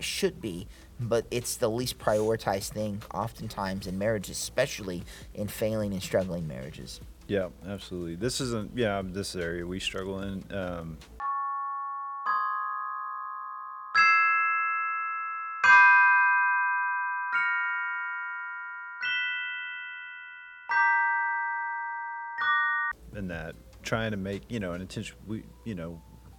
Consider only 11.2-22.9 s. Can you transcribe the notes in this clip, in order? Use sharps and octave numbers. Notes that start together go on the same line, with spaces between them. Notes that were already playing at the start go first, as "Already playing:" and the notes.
Already playing: G#5 C#6 F6 A6
C6 D#6 G#6
E6 G#6 C7 E7
B5 D6 G6 C7 D#7
F6 A#6 C#7 F7
F#6 B6 E7 G7
A#5 D6 G6 B6
D6 F#6 A#6